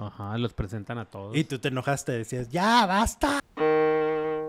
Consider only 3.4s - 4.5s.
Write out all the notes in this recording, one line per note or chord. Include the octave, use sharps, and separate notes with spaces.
D#3